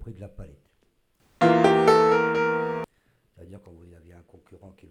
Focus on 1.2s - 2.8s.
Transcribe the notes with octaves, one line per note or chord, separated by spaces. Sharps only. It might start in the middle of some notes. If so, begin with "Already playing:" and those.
E2 E3 A#3 F4
G4
A4
A#4
A#4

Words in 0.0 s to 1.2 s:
prix de la palette.